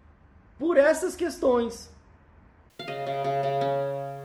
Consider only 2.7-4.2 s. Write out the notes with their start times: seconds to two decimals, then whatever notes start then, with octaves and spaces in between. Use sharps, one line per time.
2.79 F5
2.88 C#3 D#5
3.06 C#3
3.24 C#3
3.43 C#3
3.61 C#4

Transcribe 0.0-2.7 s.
por essas questões,